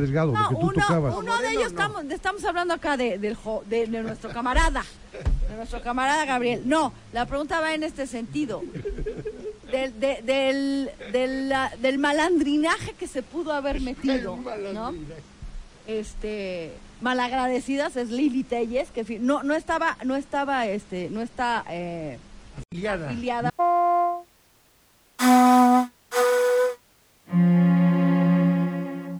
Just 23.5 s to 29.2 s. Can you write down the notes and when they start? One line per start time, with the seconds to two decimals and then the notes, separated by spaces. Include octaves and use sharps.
23.59 F4
25.21 B3
26.13 B4
27.29 F3 C#4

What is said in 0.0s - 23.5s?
Delgado, No, lo que tú uno, tocabas. uno de ellos no. estamos, estamos hablando acá de, de, de nuestro camarada, de nuestro camarada Gabriel. No, la pregunta va en este sentido. Del, de- del, del, del malandrinaje que se pudo haber metido, ¿no? Este, malagradecidas es Lili Telles, que no, no estaba, no estaba, este, no está eh, Afiliada. afiliada